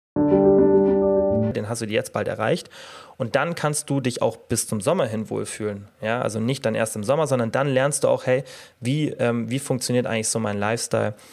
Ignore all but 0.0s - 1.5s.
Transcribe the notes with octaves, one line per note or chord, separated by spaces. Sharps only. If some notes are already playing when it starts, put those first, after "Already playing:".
D3
G3
G4
D4
G3
D4
D5
G4
A2